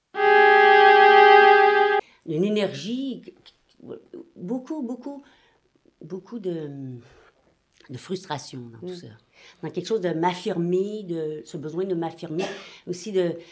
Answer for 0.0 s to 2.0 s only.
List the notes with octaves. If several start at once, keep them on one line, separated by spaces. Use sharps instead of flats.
G4 G#4